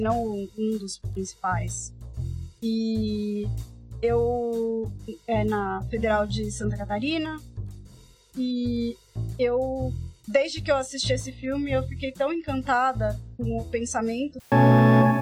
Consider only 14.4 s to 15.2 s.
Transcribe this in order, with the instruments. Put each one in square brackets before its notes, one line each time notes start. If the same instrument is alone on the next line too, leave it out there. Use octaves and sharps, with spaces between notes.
[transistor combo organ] B2 A3 C#4 C#5 G#5 A5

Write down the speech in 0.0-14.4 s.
não um dos principais. E eu é na Federal de Santa Catarina e eu desde que eu assisti esse filme eu fiquei tão encantada com o pensamento